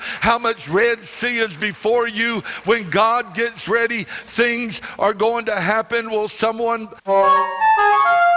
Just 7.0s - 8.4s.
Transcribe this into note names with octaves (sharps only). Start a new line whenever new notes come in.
G3
C#5
A#5
A5
G#4
C#6
F5
F5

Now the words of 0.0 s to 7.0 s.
how much Red Sea is before you. When God gets ready, things are going to happen. Will someone